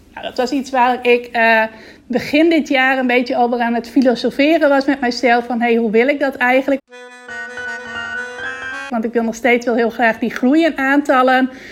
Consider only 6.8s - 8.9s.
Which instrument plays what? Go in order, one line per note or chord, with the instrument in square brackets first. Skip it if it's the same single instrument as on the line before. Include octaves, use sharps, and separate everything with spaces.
[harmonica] B3
B3
[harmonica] A#3 [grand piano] F#6
[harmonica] B3
[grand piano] F#6
[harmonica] A#3
B3
[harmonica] A#3 [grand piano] F#6
[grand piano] F6
F#6
[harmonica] B3
[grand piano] G6
[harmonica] C4 [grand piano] G#6
[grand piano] G6
[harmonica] C#4